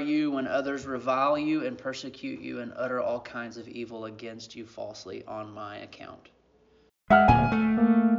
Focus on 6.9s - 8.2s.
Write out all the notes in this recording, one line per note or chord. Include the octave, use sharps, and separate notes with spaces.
G#3 E5 F#5 F6
D1 A#2 G#5
A3
A#3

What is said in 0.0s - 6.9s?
you when others revile you and persecute you and utter all kinds of evil against you falsely on my account.